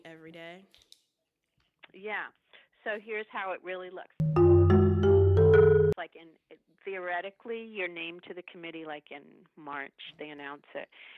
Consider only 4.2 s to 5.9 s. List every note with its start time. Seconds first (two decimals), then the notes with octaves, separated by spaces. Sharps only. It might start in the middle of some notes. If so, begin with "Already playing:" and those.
Already playing: D#3
4.36 F#2 F4
4.70 G#3 F#4
5.03 F#2 G4
5.37 D#3 A4
5.54 G#4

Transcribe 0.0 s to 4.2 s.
every day? Yeah. So here's how it really looks.